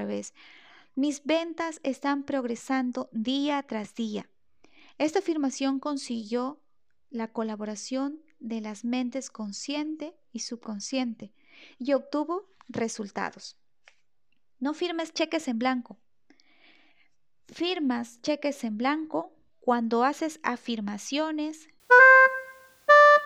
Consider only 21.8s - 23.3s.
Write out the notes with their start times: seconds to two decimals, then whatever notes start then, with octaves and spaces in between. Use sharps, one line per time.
21.91 B4
21.98 C5
22.89 D5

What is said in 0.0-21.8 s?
vez. Mis ventas están progresando día tras día. Esta afirmación consiguió la colaboración de las mentes consciente y subconsciente y obtuvo resultados. No firmes cheques en blanco. Firmas cheques en blanco cuando haces afirmaciones